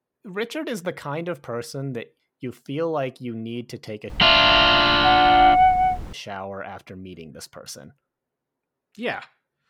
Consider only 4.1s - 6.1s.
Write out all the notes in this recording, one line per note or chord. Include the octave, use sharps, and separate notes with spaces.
D4 F4 E5
F#5